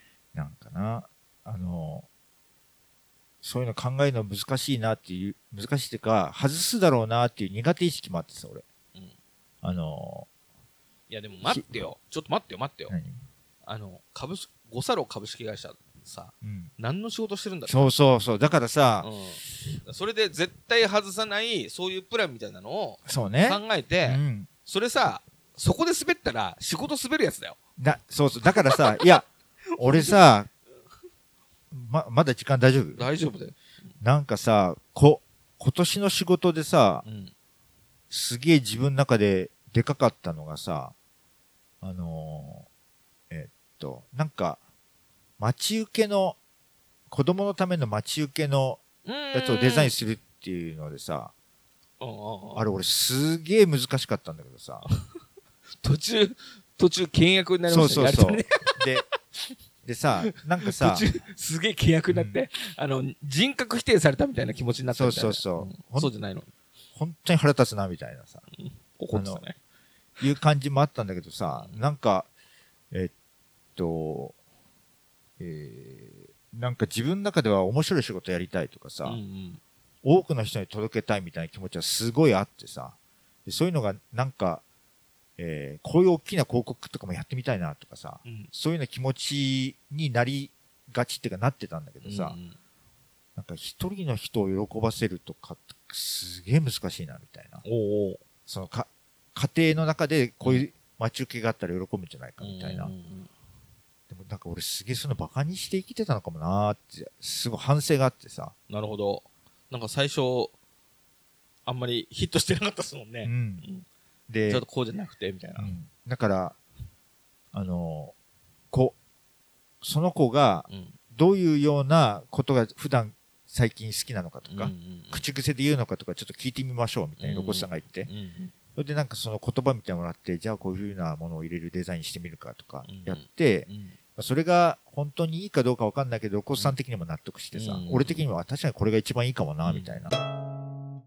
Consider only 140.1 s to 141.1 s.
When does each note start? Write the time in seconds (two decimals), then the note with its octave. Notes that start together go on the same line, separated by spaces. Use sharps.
140.11 C#3 E5